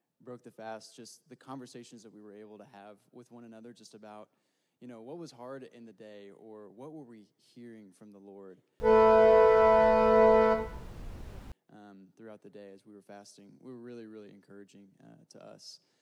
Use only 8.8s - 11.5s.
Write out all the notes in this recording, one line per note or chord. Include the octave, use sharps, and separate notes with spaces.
A3 A4 B4